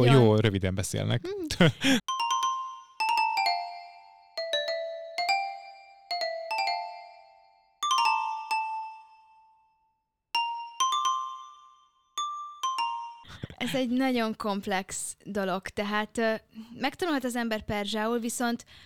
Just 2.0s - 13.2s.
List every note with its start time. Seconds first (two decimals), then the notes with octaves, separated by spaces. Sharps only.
2.08 C6
2.20 A#5
2.31 C6
2.43 C6
3.00 A5
3.09 A#5
3.17 A5
3.37 G5
3.46 F5
4.38 E5
4.53 D5
4.68 E5
5.18 F5
5.29 G5
6.11 F5
6.21 E5
6.51 A5
6.58 G5
6.67 F5
7.83 D6
7.91 C6
7.98 A#5
8.05 A5
8.51 A5
10.35 A#5
10.80 C6
10.92 D6
11.05 C6
12.18 D6
12.63 C6
12.78 A#5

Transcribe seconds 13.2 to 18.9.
ez egy nagyon komplex dolog, tehát megtanulhat az ember perzsául, viszont